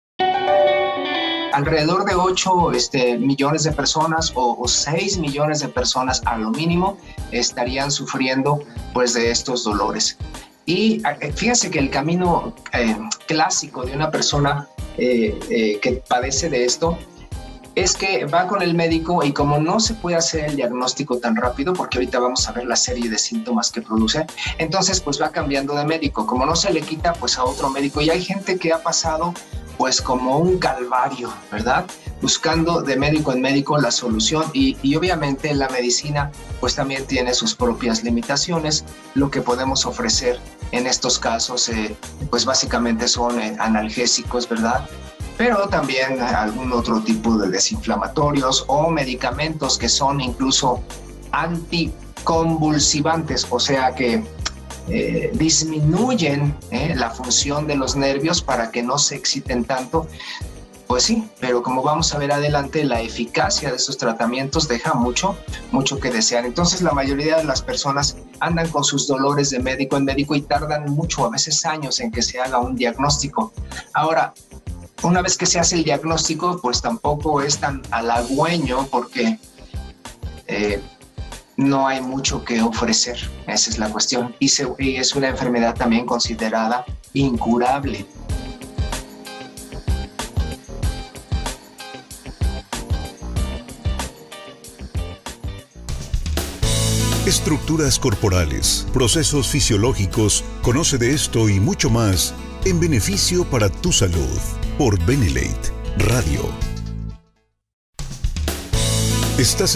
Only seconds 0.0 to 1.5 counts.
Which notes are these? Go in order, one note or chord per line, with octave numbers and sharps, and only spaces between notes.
F#4 F#5
G5
D5 F#5
F#4
C#4
D4
E4